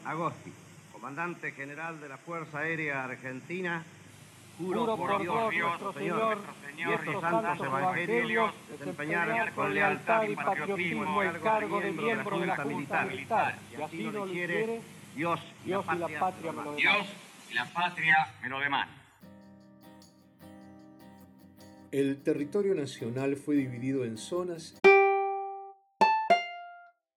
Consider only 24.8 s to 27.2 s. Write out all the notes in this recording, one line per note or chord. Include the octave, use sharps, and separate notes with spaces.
G4
A5
F5